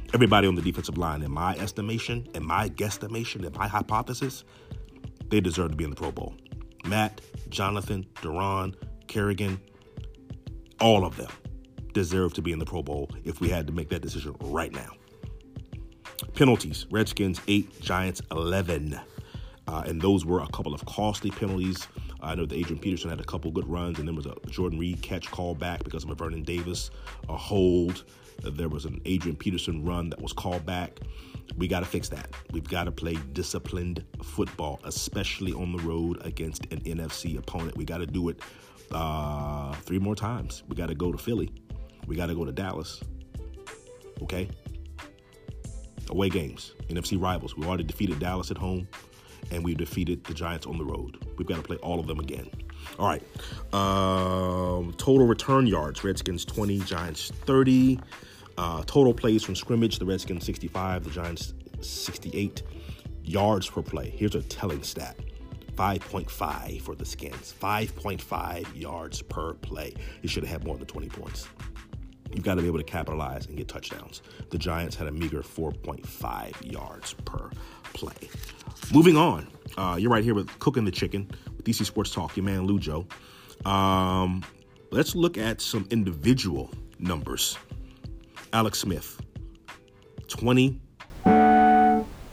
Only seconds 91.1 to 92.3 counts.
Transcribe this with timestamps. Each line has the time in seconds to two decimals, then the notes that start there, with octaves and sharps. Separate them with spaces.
91.26 A3 C#4 D4 F#5